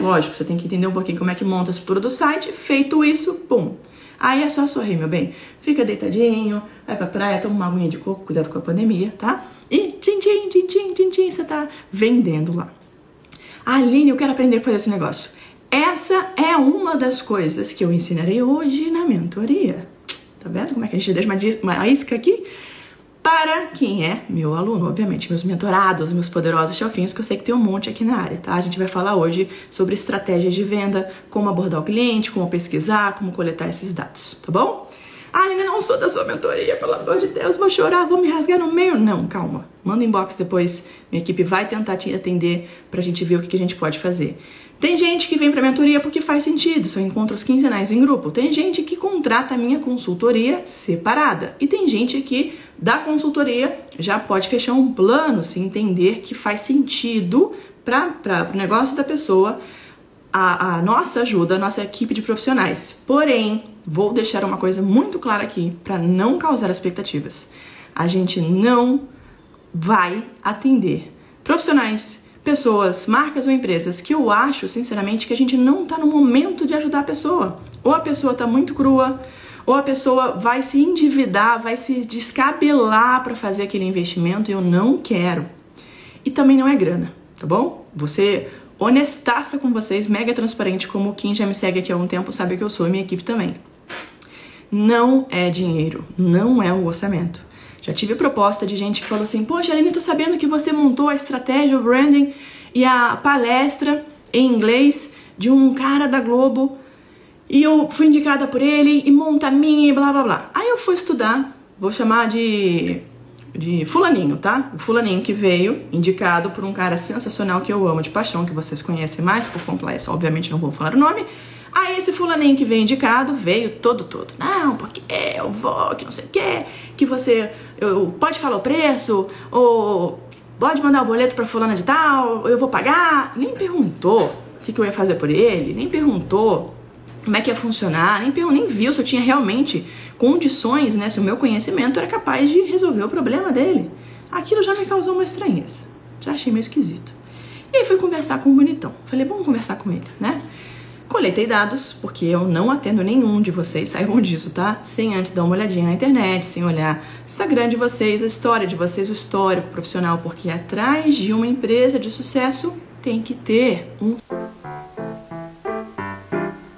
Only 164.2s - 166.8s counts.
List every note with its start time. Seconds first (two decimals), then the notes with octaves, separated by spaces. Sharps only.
164.30 F3 A3 C4
164.64 D2
164.97 C3 E3 A3
165.31 E3
165.65 A3 E4 G4
165.98 G2
166.32 E3 G3 D4 F4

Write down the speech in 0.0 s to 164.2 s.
Lógico, você tem que entender um pouquinho como é que monta a estrutura do site. Feito isso, pum, Aí é só sorrir, meu bem. Fica deitadinho, vai pra praia, toma uma aguinha de coco, cuidado com a pandemia, tá? E tchim, tchim, tchim, tchim, tchim, tchim, você tá vendendo lá. Aline, eu quero aprender a fazer esse negócio. essa é uma das coisas que eu ensinarei hoje na mentoria. Tá vendo como é que a gente deixa uma isca aqui? Para quem é meu aluno, obviamente, meus mentorados, meus poderosos chefinhos, que eu sei que tem um monte aqui na área, tá? A gente vai falar hoje sobre estratégias de venda, como abordar o cliente, como pesquisar, como coletar esses dados, tá bom? Ah, Aline, não sou da sua mentoria, pelo amor de Deus, vou chorar, vou me rasgar no meio. Não, calma. Manda inbox depois, minha equipe vai tentar te atender pra gente ver o que a gente pode fazer. Tem gente que vem pra mentoria porque faz sentido, são encontros quinzenais em grupo. Tem gente que contrata a minha consultoria separada. E tem gente que da consultoria já pode fechar um plano se entender que faz sentido para o negócio da pessoa a, a nossa ajuda, a nossa equipe de profissionais. Porém, vou deixar uma coisa muito clara aqui para não causar expectativas. A gente não vai atender profissionais, pessoas, marcas ou empresas que eu acho, sinceramente, que a gente não está no momento de ajudar a pessoa. Ou a pessoa está muito crua, ou a pessoa vai se endividar, vai se descabelar para fazer aquele investimento e eu não quero. E também não é grana, tá bom? Você honestaça com vocês, mega transparente, como quem já me segue aqui há um tempo sabe que eu sou e minha equipe também. Não é dinheiro, não é o orçamento. Já tive proposta de gente que falou assim: Poxa, Aline, tô sabendo que você montou a estratégia, o branding e a palestra em inglês de um cara da Globo e eu fui indicada por ele e monta a minha e blá blá blá. Aí eu fui estudar, vou chamar de de fulaninho, tá? O fulaninho que veio, indicado por um cara sensacional que eu amo de paixão, que vocês conhecem mais por complexo, obviamente não vou falar o nome. Aí esse fulaninho que veio indicado veio todo todo. Não, porque eu vou, que não sei o que, que você eu, pode falar o preço, ou pode mandar o boleto pra fulana de tal, eu vou pagar. Nem perguntou o que, que eu ia fazer por ele, nem perguntou como é que ia funcionar, nem, nem viu se eu tinha realmente condições, né, se o meu conhecimento era capaz de resolver o problema dele. Aquilo já me causou uma estranheza. Já achei meio esquisito. E aí fui conversar com o bonitão. Falei, vamos conversar com ele, né? Coletei dados, porque eu não atendo nenhum de vocês, saibam disso, tá? Sem antes dar uma olhadinha na internet, sem olhar Instagram de vocês, a história de vocês, o histórico profissional, porque atrás de uma empresa de sucesso tem que ter um